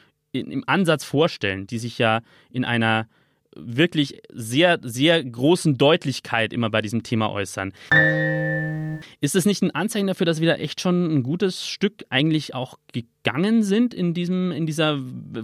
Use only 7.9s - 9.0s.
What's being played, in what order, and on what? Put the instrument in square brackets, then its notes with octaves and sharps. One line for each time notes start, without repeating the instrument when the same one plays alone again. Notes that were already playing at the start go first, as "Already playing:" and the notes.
[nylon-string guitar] D#3 [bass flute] C5 [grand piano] A6 A#6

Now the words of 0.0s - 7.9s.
im Ansatz vorstellen, die sich ja in einer wirklich sehr, sehr großen Deutlichkeit immer bei diesem Thema äußern.